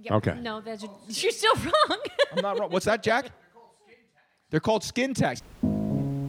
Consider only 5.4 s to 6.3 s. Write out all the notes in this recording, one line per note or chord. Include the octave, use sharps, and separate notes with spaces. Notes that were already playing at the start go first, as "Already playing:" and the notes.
G#1
C#3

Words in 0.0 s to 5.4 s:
Yeah, No, that's you're still wrong. I'm not wrong. What's that, Jack? They're called skin tags.